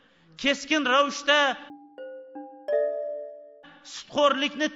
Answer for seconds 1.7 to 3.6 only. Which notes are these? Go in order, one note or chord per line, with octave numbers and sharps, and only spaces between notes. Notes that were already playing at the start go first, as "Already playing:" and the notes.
Already playing: D4
C5
D4
D5
A4 E5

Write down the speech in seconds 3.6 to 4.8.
sutxo'rlikni